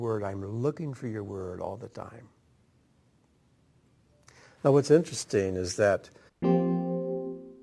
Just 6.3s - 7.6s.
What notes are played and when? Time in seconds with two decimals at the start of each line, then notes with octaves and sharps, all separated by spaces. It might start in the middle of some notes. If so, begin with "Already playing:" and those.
6.42 F3 A#3 C4 G4 C5